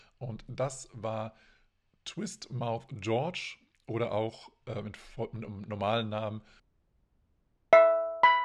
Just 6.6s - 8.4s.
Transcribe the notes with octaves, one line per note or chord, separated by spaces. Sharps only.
E5
B5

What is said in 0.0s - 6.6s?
Und das war Twist Mouth George oder auch äh, mit, mit normalen Namen